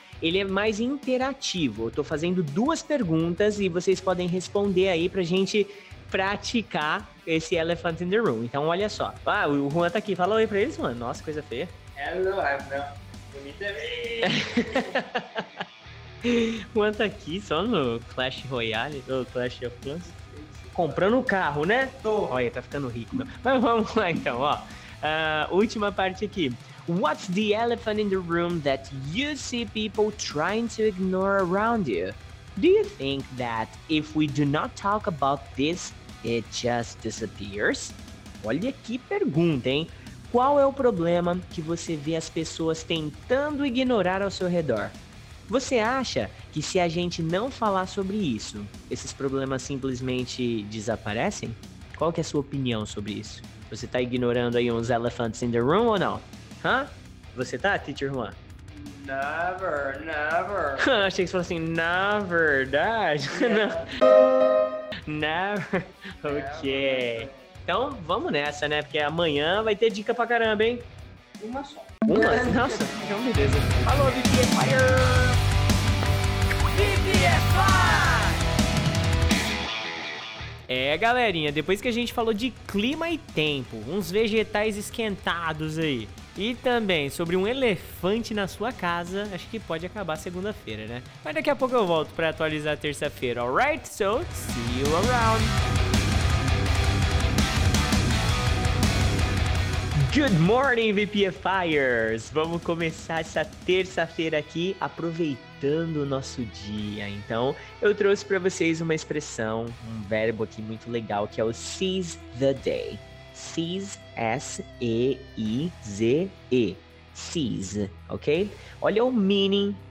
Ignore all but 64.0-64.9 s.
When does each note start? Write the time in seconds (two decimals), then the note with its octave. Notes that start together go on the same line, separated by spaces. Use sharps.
64.01 C4 D#5
64.41 D#5